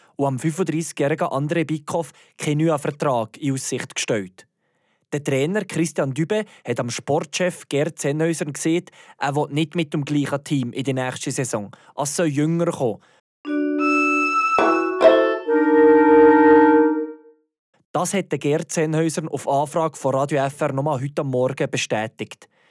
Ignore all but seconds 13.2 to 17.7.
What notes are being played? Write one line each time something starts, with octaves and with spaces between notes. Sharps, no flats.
D4 F#4 D5
E6
E3 F#4 C#6
E4 A4 C5 E5
D4 D#4 A#4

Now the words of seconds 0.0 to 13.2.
und am 35-jährigen André Bickhoff keinen neuen Vertrag in Aussicht gestellt. Der Trainer Christian Dübe hat am Sportchef Gerd Zennhäuser gesagt, er will nicht mit dem gleichen Team in die nächste Saison. Es soll jünger kommen.